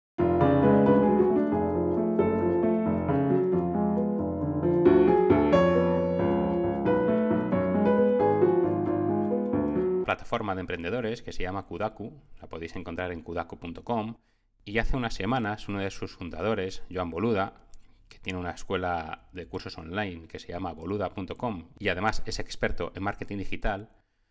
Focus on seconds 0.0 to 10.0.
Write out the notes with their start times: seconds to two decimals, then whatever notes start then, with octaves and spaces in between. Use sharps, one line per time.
0.18 F1 F4
0.41 C#3 D5
0.63 G#3 B4
0.86 D2 B4
1.02 F#3 G#4
1.19 F#4
1.30 A3
1.36 D4
1.52 F1 G#4
1.75 F3
1.97 A3
2.19 F#1 A4
2.41 F3
2.63 A3
2.86 F1
3.08 C#3
3.30 F#3
3.52 F2 F4
3.74 G#3
3.96 B3
4.19 F1
4.41 D3
4.63 F3
4.85 D2 F#4
5.08 F#3 G#4
5.30 D2 A4
5.52 F2 C#5
5.75 B3
5.97 F2
6.19 C#2
6.41 F3
6.64 C#2
6.85 B1 B4
7.08 A3
7.31 B1
7.52 F#2 C#5
7.74 G#3
7.85 B4
7.97 B3
8.19 G#1 G#4
8.41 F3 F#4
8.63 G#1 F4
8.86 G#1 F4
9.08 G#3
9.31 B3
9.53 D2
9.75 F#3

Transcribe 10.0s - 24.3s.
plataforma de emprendedores que se llama Kudaku, la podéis encontrar en kudaku.com, y hace unas semanas uno de sus fundadores, Joan Boluda, que tiene una escuela de cursos online que se llama boluda.com y además es experto en marketing digital,